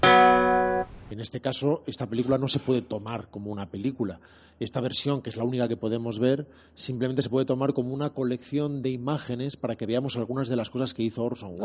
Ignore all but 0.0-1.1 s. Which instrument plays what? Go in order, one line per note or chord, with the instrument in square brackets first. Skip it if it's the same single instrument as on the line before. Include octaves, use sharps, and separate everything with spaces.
[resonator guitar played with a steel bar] F#3 B3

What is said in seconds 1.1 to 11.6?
En este caso, esta película no se puede tomar como una película. Esta versión, que es la única que podemos ver, simplemente se puede tomar como una colección de imágenes para que veamos algunas de las cosas que hizo Orson Welles.